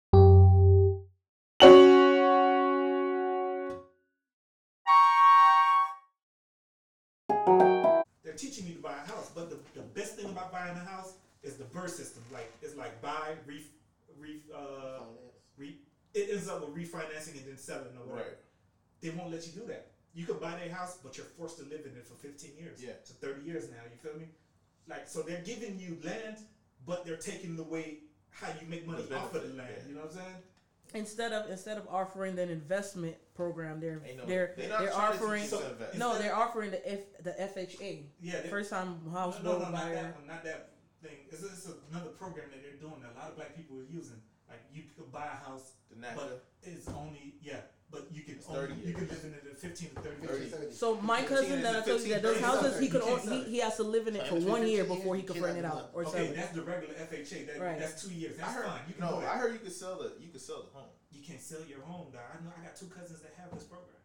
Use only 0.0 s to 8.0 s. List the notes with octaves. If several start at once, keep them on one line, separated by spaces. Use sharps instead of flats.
F#2 G4
C#4 F#4 F#7
G5 A#5 C#6
G#4
F#3
G5
E4